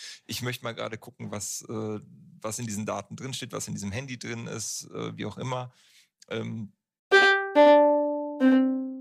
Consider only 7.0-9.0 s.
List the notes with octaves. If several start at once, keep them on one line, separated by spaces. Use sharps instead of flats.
G4
D4
C4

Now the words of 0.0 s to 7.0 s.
ich möchte mal gerade gucken, was, äh, was in diesen Daten drin steht, was in diesem Handy drin ist, äh, wie auch immer. Ähm,